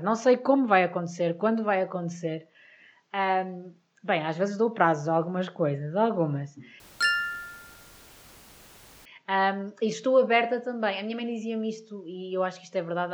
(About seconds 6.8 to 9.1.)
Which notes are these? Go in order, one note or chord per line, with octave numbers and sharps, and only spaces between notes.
F6 A6 F7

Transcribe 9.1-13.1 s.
Ahm, e estou aberta também. A minha mãe dizia-me isto, e eu acho que isto é verdade.